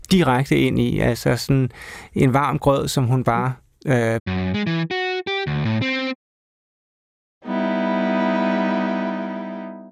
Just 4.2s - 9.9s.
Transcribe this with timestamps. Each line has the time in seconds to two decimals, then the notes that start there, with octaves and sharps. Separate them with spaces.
4.27 F#2
4.54 G#3
4.67 E3
4.91 F#4
5.27 G4
5.47 D2
5.65 A2
5.82 C4
7.45 G3 B3 D#4 E4